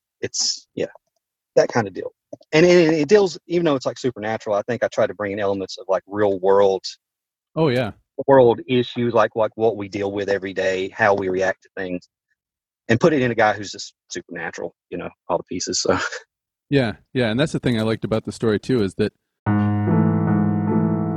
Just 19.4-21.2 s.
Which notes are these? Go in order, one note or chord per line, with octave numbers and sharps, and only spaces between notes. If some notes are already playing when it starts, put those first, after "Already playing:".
G#2
E3 A3
G#2
E3 A3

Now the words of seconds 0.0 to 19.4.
it's yeah that kind of deal and it, it deals even though it's like supernatural i think i try to bring in elements of like real world Oh yeah. world issues like like what we deal with every day how we react to things and put it in a guy who's just supernatural you know all the pieces so Yeah, yeah, and that's the thing I liked about the story too is that